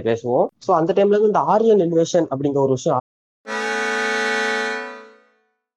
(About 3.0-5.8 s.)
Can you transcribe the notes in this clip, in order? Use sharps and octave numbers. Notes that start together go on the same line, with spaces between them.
A3 B3 C#4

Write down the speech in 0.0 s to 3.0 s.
பேசுவோம். ஸோ அந்த டைம்ல இருந்து இந்த ஆரியன் இன்வேஷன் அப்படிங்கிற ஒரு விஷயம்